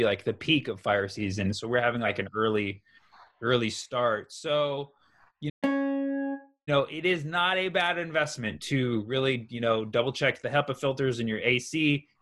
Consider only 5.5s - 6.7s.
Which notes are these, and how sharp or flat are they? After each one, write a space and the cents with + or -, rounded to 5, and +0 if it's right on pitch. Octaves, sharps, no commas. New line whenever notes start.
C#4 -10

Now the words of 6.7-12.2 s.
know, it is not a bad investment to really, you know, double check the HEPA filters in your AC